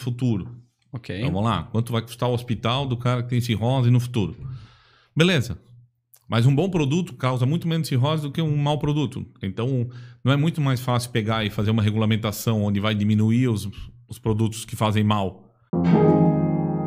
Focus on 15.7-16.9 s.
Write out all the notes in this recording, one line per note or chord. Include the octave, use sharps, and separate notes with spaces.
F2
D#3 G#3 D#4 G#4
F2